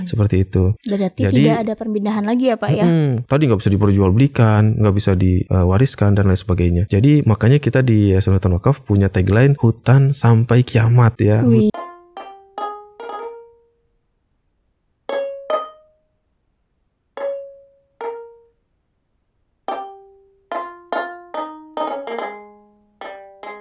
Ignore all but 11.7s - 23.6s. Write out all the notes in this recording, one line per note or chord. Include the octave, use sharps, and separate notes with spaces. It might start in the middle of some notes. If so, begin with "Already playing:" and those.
F4
G4
G#4
A#4
G#4
A#4
C#5
D#5
C#5
A#4
G4
F4
F4
D#4
D#4
C#4
A#3
G#3
G3
G#3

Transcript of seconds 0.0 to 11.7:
Seperti itu. Berarti Jadi- tidak ada perpindahan lagi ya Pak ya? Mm-mm. Tadi nggak bisa diperjualbelikan, nggak bisa diwariskan dan lain sebagainya. Jadi makanya kita di Yayasan Hutan Wakaf punya tagline hutan sampai kiamat ya, Wih.